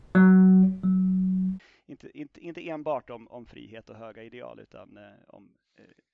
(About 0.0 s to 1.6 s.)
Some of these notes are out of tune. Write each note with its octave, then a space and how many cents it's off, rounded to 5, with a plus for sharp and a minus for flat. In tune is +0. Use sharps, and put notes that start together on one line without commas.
F#3 +20
F#3 +15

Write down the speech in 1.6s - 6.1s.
Inte, inte, inte enbart om, om frihet och höga ideal utan eh, om eh,